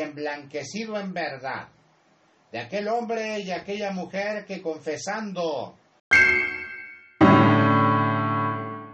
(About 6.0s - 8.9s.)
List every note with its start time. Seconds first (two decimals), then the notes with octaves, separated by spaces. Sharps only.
6.11 G6 C7 C#7 E7
7.21 A2 D3 G3 C#4